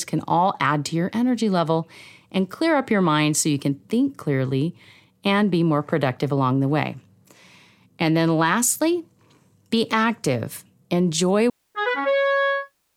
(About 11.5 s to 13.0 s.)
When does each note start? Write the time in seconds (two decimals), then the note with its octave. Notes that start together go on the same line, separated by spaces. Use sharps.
11.77 G#4
11.87 B4
11.96 C#4
12.06 C#5